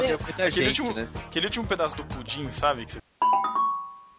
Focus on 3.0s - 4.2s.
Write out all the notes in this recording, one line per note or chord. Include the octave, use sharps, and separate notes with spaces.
B5
G5
D#6
C#6